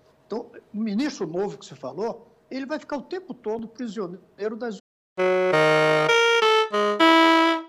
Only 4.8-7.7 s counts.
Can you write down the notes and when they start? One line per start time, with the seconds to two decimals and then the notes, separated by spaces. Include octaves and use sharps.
5.19 F#3
5.52 D#3
6.09 A#4
6.42 A4
6.73 G#3
7.00 E4